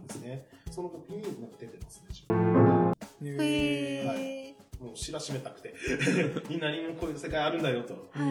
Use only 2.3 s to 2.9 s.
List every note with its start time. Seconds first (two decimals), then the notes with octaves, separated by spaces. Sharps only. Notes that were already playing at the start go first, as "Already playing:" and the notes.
Already playing: A2 F3 A3
2.54 A#2 F3 G#3 C4